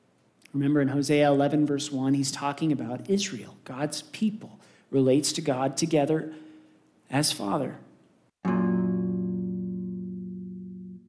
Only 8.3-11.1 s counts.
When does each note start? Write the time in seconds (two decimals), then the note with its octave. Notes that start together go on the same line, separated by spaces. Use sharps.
8.45 F#2 A#2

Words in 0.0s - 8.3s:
Remember in Hosea 11, verse 1, he's talking about Israel, God's people, relates to God together as father,